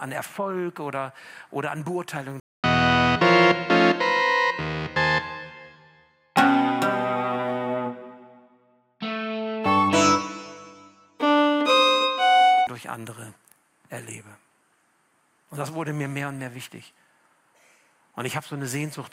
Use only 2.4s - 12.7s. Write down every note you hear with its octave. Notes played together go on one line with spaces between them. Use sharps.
E2 B2 D#5 F#5
E3 F3 F4 A#4 C5 C#5
F3 A3 C#4 D#4 F4
B4 C5 A#5
D#2
D#2 C5 G#5 A5
B2 C#4 F#4 G5
G3 D#5
A3
G2 A4 C#6
D3 D#4 E4 B4
D4
C5 D#6
F#5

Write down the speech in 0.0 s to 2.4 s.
an Erfolg oder, oder an Beurteilung